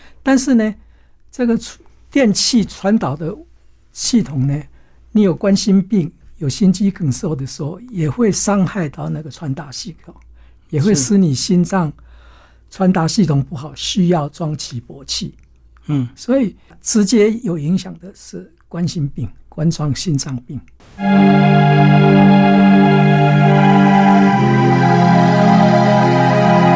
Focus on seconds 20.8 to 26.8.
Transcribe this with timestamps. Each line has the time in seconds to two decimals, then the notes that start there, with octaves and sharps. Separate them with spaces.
20.96 D3 G3 F5 G#5
21.78 F5 G#5
22.60 F5 G#5
23.42 G5 B5
24.24 C3 F3 G#3 G5 B5
24.65 F5 G#5
25.06 D#5 G5
25.88 F5 G#5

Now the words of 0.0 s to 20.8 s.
但是呢，这个传电气传导的系统呢，你有冠心病、有心肌梗塞的时候，也会伤害到那个传达系统，也会使你心脏传达系统不好，需要装起搏器。嗯所以直接有影响的是冠心病、冠状心脏病。